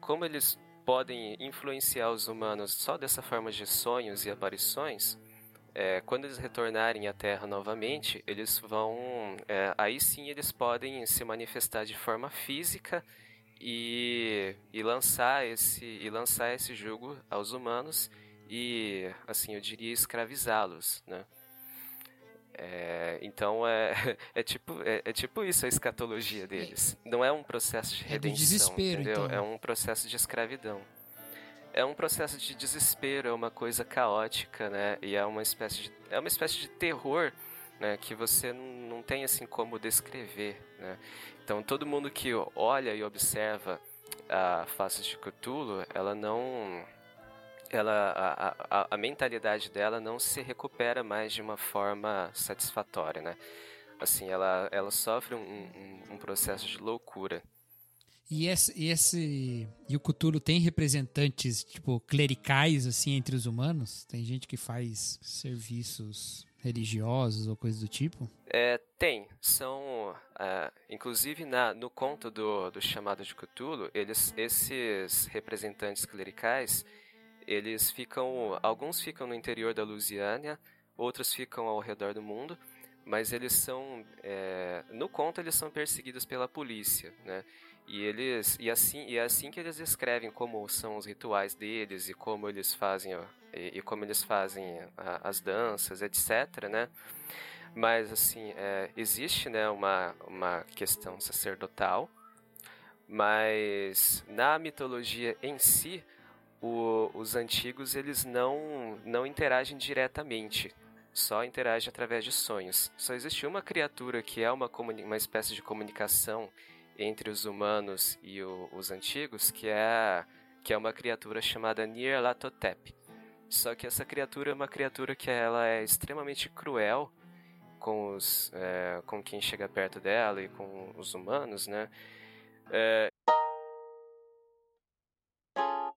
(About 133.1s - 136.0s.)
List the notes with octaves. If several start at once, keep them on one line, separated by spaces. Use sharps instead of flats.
A#4 D#5 G5 A#5
C#4 F4 G#4 A4